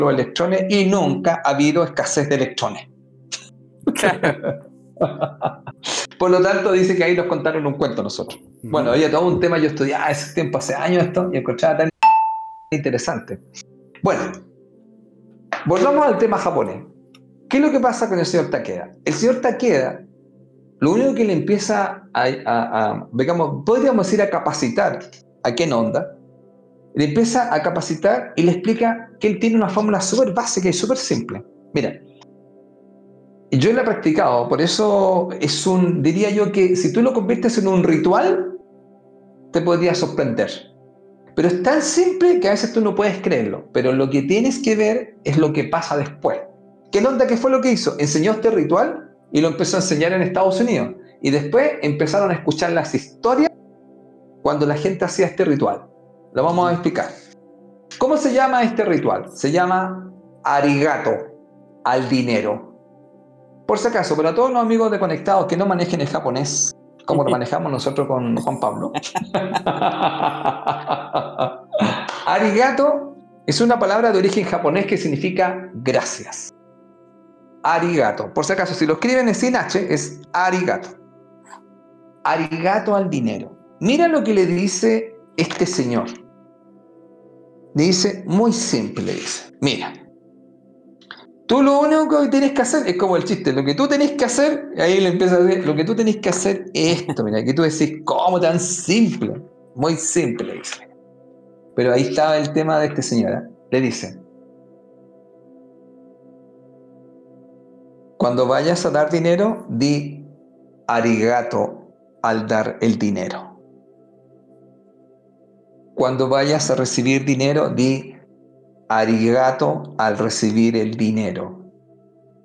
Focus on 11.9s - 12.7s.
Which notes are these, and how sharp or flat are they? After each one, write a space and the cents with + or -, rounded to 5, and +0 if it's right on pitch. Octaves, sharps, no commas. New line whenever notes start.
A5 +10